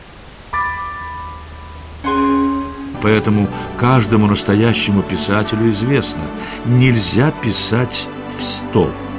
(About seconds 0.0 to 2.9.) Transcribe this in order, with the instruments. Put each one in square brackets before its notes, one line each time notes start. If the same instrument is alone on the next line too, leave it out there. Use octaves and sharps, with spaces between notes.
[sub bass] D#2 [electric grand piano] B5 D6 A6
[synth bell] C#4 G#4 [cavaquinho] F#5 G5 C6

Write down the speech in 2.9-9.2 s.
поэтому каждому настоящему писателю известно, нельзя писать в стол.